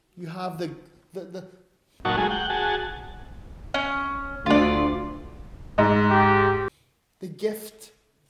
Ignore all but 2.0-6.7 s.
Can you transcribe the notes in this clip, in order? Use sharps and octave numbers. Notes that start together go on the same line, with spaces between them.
A#2 F#3 D#4 F#4 A5 C#6
F#3 G#3 A3 G#4
F#5 G5
F#4 G#4 A5
C#4
D2 F4 D5
G#2 D#5
G4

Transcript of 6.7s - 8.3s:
the gift